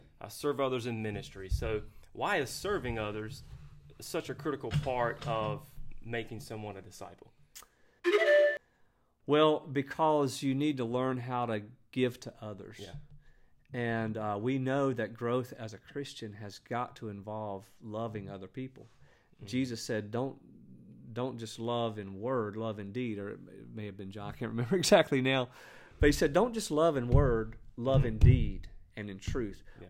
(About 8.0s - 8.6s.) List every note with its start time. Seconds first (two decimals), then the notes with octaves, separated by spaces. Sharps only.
8.05 F4
8.12 G#4
8.19 E5
8.26 D5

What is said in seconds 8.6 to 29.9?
Well, because you need to learn how to give to others. Yeah. And uh, we know that growth as a Christian has got to involve loving other people. Mm-hmm. Jesus said, "Don't don't just love in word, love in deed." Or it may have been John. I can't remember exactly now, but he said, "Don't just love in word, love in deed and in truth." Yeah.